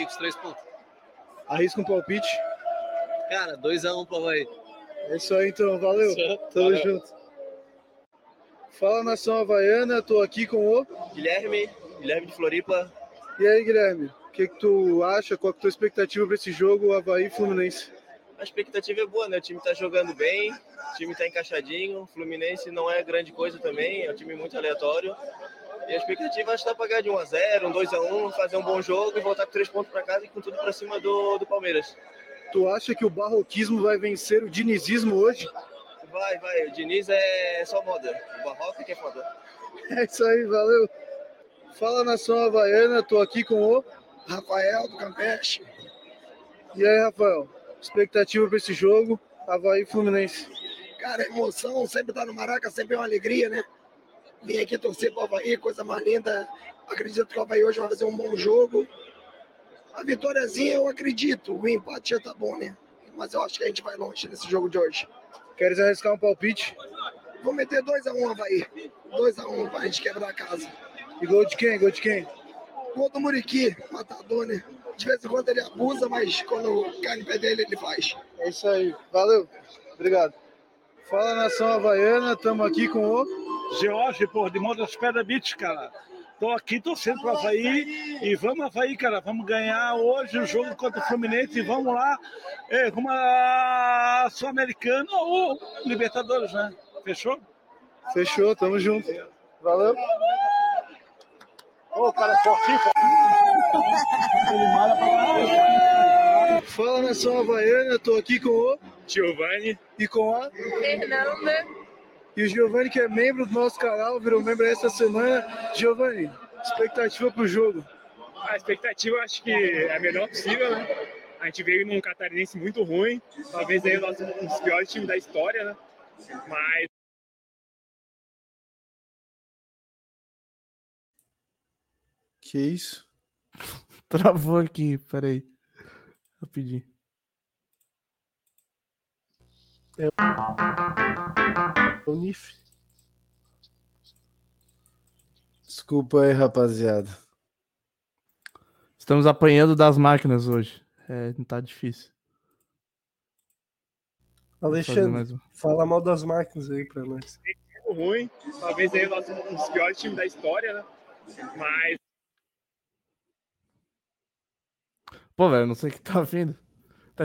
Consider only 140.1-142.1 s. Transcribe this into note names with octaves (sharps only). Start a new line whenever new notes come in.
F3 G#3
A2
F3 G#3
F3
A3 C4 E4 G4
F3
A3 C4 E4 G4
F3
G#3 B3 D4